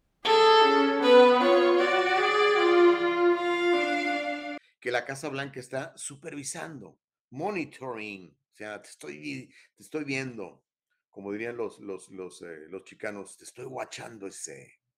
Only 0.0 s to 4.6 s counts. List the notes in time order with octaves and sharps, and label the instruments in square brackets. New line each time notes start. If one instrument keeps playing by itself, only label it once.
[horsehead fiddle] G#4 [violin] A4
[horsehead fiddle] C#4
[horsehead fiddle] B3 [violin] B4
[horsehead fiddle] F4 [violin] C#5
[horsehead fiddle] F#4 [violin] D5
[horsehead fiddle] G#4
F4
F4
[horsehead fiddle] F4 [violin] F5
[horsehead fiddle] D4
D4